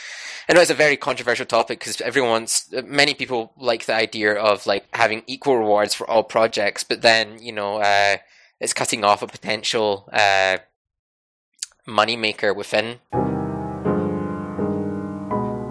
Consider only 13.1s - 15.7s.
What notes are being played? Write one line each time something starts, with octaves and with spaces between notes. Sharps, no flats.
E2 C3 D#3 G3 G#5
G2 D3 F3 G#3
G2 D#3 G#3
C#2 B2 G#3 B5